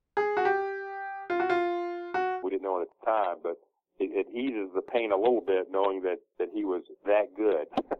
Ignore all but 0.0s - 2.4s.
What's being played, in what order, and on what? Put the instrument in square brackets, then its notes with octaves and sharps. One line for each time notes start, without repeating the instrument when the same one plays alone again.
[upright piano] G#4
F#4
G4
F4
F#4
F4
F#4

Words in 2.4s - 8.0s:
We didn't know it at the time, but it, it eases the pain a little bit knowing that that he was that good.